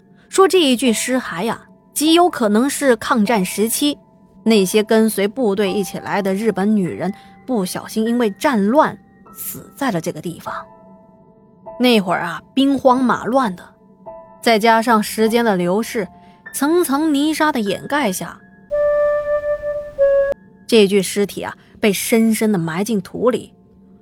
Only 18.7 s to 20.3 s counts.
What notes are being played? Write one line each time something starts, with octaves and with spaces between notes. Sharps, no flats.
D5
C#5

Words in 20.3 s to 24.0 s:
这具尸体啊被深深的埋进土里。